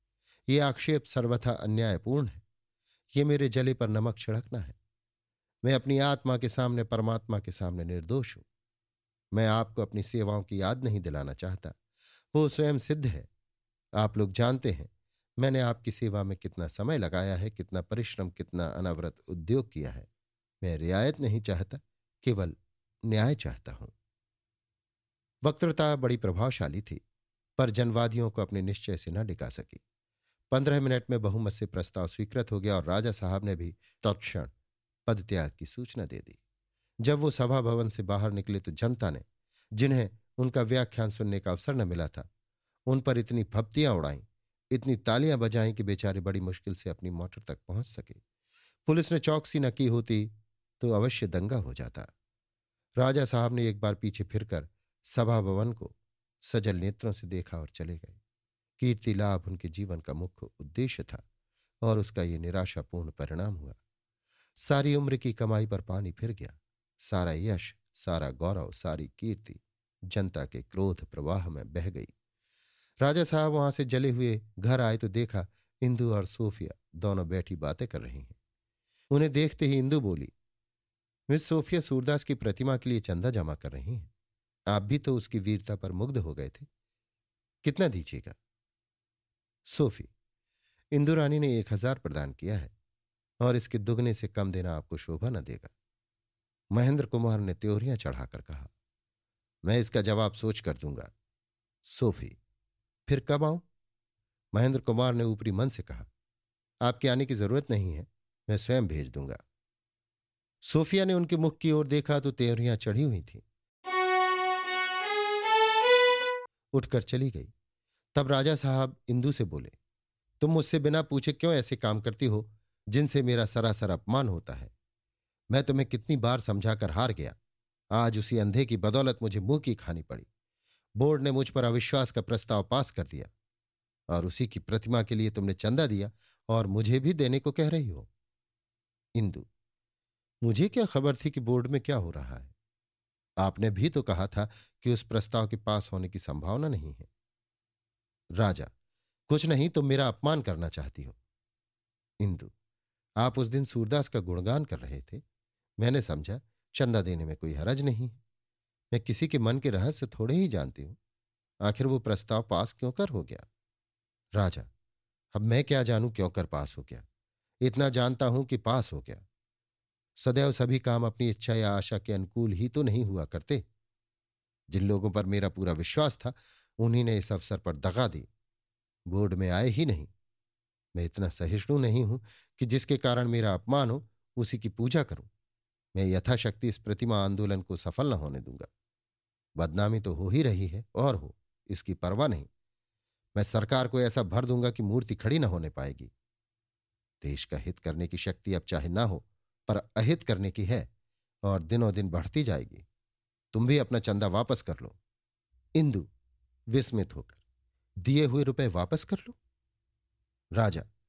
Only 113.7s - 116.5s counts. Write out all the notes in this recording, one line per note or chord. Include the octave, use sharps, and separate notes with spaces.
F#4
F#4
G#4
A4
B4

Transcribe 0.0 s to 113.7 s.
ये आक्षेप सर्वथा अन्यायपूर्ण है। ये मेरे जले पर नमक छिड़कना है। मैं अपनी आत्मा के सामने परमात्मा के सामने निर्दोष हूँ। मैं आपको अपनी सेवाओं की याद नहीं दिलाना चाहता। वो स्वयं सिद्ध है। आप लोग जानते हैं, मैंने आपकी सेवा में कितना समय लगाया है, कितना परिश्रम, कितना अनवरत उद्योग किया है। मैं रियायत नहीं चाहता, केवल न्याय चाहता हूँ। वक्तृता बड़ी प्रभावशाली थी, पर जनवादियों को अपने निश्चय से न डिका सकी। पंद्रह मिनट में बहुमत से प्रस्ताव स्वीकृत हो गया और राजा साहब ने भी तत्क्षण पदत्याग की सूचना दे दी। जब वो सभा भवन से बाहर निकले तो जनता ने, जिन्हें उनका व्याख्यान सुनने का अवसर न मिला था, उन पर इतनी फप्तियाँ उड़ाई, इतनी तालियाँ बजाई कि बेचारे बड़ी मुश्किल से अपनी मोटर तक पहुँच सके। पुलिस ने चौकसी न की होती तो अवश्य दंगा हो जाता। राजा साहब ने एक बार पीछे फिरकर सभा भवन को सजल नेत्रों से देखा और चले गए। कीर्ति लाभ उनके जीवन का मुख्य उद्देश्य था और उसका ये निराशापूर्ण परिणाम हुआ। सारी उम्र की कमाई पर पानी फिर गया। सारा यश, सारा गौरव, सारी कीर्ति जनता के क्रोध प्रवाह में बह गई। राजा साहब वहाँ से जले हुए घर आए तो देखा इंदु और सोफिया दोनों बैठी बातें कर रही हैं। उन्हें देखते ही इंदु बोली, मिस सोफिया सूरदास की प्रतिमा के लिए चंदा जमा कर रही हैं। आप भी तो उसकी वीरता पर मुग्ध हो गए थे। कितना दीजिएगा? सोफी इंदु रानी ने एक हज़ार प्रदान किया है और इसके दुगने से कम देना आपको शोभा न देगा। महेंद्र कुमार ने त्योरियाँ चढ़ाकर कहा, मैं इसका जवाब सोच कर दूँगा। सोफी, फिर कब आऊँ? महेंद्र कुमार ने ऊपरी मन से कहा, आपके आने की ज़रूरत नहीं है, मैं स्वयं भेज दूँगा। सोफिया ने उनके मुख की ओर देखा तो त्योरियाँ चढ़ी हुई थी।